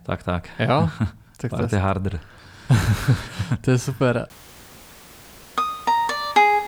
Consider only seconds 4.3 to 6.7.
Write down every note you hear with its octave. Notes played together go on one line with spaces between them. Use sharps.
D#6
A#5
D5
G#4